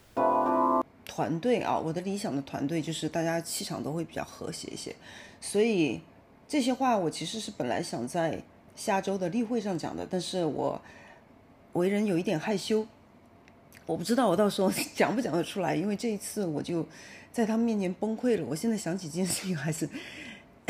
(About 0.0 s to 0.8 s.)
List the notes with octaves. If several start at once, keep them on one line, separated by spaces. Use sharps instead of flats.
C3 F3 A3 D4 B4
F3 C4 E4 G4